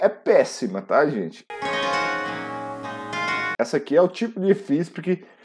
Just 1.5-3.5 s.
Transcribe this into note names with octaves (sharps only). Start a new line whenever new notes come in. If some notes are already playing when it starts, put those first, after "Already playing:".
Already playing: G#4 A#4 G#5
F3 C4 C#4 D#4 C#5
D#4 D#5
F4 F5
F#4 F#5
A#2 F#3 A#3 C#4
A#2 G#3 D#4
F4 F5
F#4 F#5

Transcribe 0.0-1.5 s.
é péssima, tá, gente?